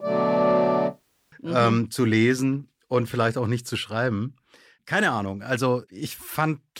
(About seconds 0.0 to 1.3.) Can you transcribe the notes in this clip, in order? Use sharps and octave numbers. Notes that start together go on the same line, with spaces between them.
B2 D3 F#3 A3 D5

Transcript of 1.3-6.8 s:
mhm. ähm, zu lesen und vielleicht auch nicht zu schreiben. Keine Ahnung. Also ich fand